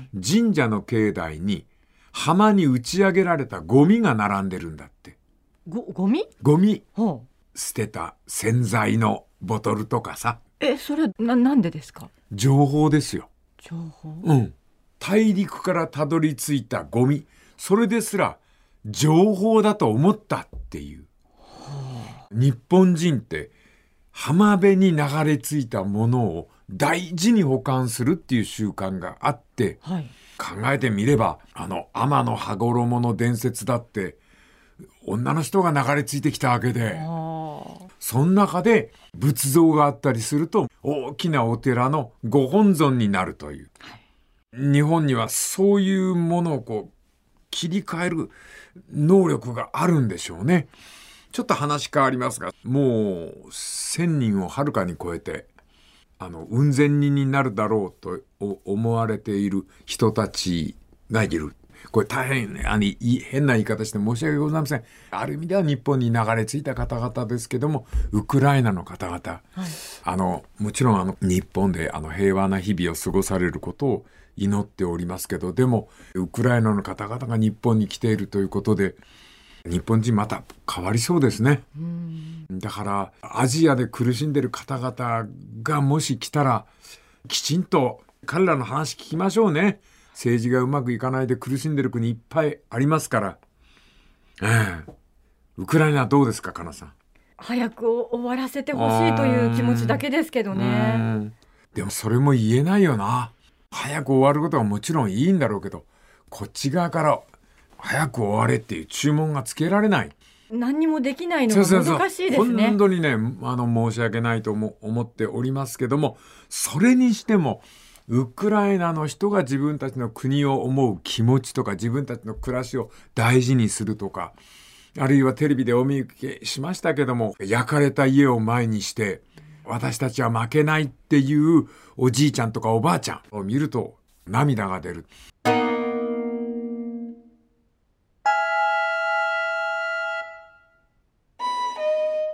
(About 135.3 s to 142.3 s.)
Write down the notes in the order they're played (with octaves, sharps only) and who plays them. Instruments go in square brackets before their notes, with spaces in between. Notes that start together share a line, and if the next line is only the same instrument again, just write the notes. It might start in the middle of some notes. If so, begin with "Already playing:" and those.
[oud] A#3 B3 D#4
[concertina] E5 F6 [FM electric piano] G#5
[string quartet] B5
D#5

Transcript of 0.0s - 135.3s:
神社の境内に浜に打ち上げられたゴミが並んでるんだって。ご、ゴミ？ゴミ。捨てた洗剤のボトルとかさ、え、それ、な、なんでですか？情報ですよ。情報？うん。大陸からたどり着いたゴミ、それですら情報だと思ったっていう。日本人って浜辺に流れ着いたものを大事に保管するっていう習慣があって、はい。考えてみれば、あの、天の羽衣の伝説だって、女の人が流れ着いてきたわけで、その中で仏像があったりすると大きなお寺のご本尊になるという。日本にはそういうものをこう切り替える能力があるんでしょうね。ちょっと話変わりますが、もう千人をはるかに超えて、あの、雲仙人になるだろうと思われている人たちがいる。これ大変ね、あの、い変な言い方して申し訳ございません。ある意味では日本に流れ着いた方々ですけども、ウクライナの方々、あの、もちろんあの、日本であの、平和な日々を過ごされることを祈っておりますけど、でも、ウクライナの方々が日本に来ているということで、日本人また変わりそうですね。だから、アジアで苦しんでる方々がもし来たら、きちんと彼らの話聞きましょうね。政治がうまくいかないで苦しんでる国いっぱいありますから。ええウクライナどうですか、かなさん？早く終わらせてほしいという気持ちだけですけどうね。んでもそれも言えないよな。早く終わることはもちろんいいんだろうけど、こっち側から早く終われっていう注文がつけられない。何にもできないのが難しいですね。本当にね、あの、申し訳ないと思思っておりますけども、それにしても、ウクライナの人が自分たちの国を思う気持ちとか、自分たちの暮らしを大事にするとか、あるいはテレビでお見受けしましたけども、焼かれた家を前にして、私たちは負けないっていうおじいちゃんとかおばあちゃんを見ると涙が出る。